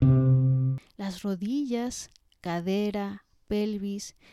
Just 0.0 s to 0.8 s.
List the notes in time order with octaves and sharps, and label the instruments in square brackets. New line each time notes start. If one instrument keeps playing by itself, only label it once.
[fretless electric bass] C3